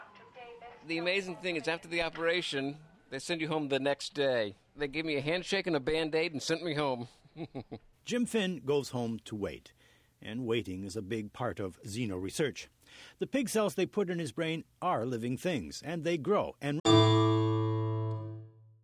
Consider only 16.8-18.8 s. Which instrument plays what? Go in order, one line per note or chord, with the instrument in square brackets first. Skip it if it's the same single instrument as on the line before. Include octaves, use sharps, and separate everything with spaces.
[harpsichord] A2 D6